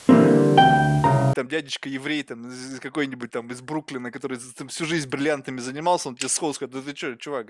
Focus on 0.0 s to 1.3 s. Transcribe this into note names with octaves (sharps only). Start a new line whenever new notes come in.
D3 E3 G3 A#3 C4
D2 G5
C2 C#3 A#5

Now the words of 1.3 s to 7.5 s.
там дядечка еврей, там, какой-нибудь там из Бруклина, который там, всю жизнь бриллиантами занимался, он тебе сходу скажет, да ты что, чувак,